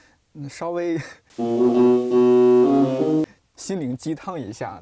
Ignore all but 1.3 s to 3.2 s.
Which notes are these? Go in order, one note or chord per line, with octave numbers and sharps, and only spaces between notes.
A#2
B2
A#2
B2
B2
C#3
C3
D#3